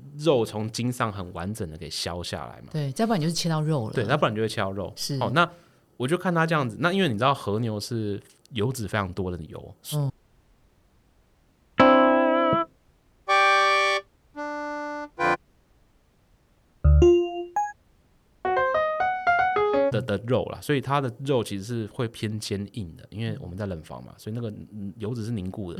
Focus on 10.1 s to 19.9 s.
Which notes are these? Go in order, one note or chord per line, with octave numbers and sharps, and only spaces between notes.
C4 D4 E4
G4 D5 G5 C#6 D6
D4
F2 D3 F4 B4 G5
D2
F4
G#5
F#4
C5
D#5
F#5
F5
F#5
G#4
C#4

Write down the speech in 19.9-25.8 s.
的的肉啦，所以它的肉其实是会偏坚硬的，因为我们在冷房嘛，所以那个嗯油脂是凝固的。